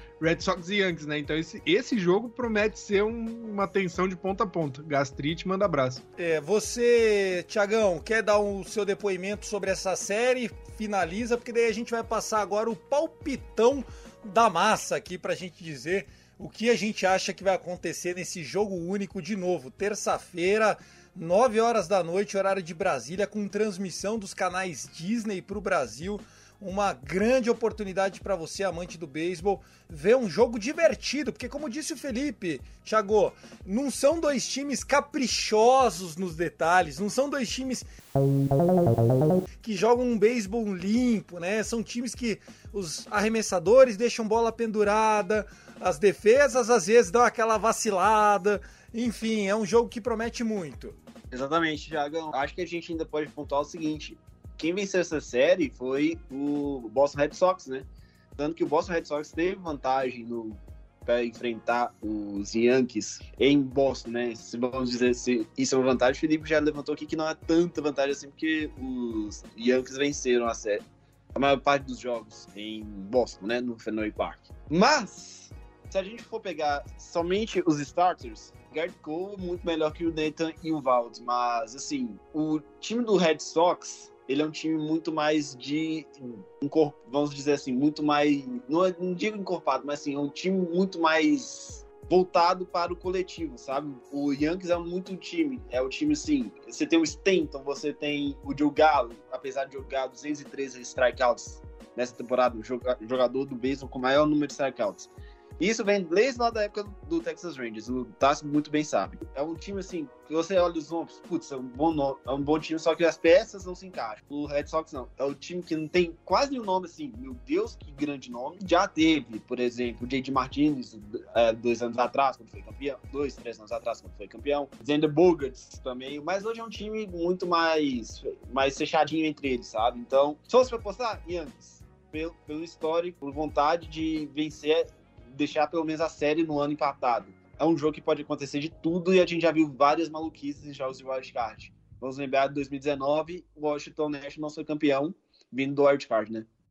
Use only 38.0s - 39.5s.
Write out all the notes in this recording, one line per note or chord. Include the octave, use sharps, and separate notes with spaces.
C#3
C#3
F3
F#3
F3
A#2
A#2
C3
D#3
F#3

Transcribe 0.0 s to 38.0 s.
Red Sox e Yankees, né? Então esse, esse jogo promete ser um, uma tensão de ponta a ponta. Gastrite, manda abraço. É, você, Tiagão, quer dar o seu depoimento sobre essa série? Finaliza, porque daí a gente vai passar agora o palpitão da massa aqui pra gente dizer o que a gente acha que vai acontecer nesse jogo único de novo. Terça-feira, 9 horas da noite, horário de Brasília, com transmissão dos canais Disney para o Brasil. Uma grande oportunidade para você, amante do beisebol, ver um jogo divertido, porque, como disse o Felipe, Thiago, não são dois times caprichosos nos detalhes, não são dois times